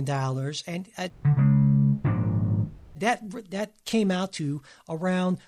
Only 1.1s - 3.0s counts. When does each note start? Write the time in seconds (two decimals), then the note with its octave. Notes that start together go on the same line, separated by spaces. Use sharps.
1.25 D3
1.37 C#3 G#3
2.04 G#1 A#2 F3 D4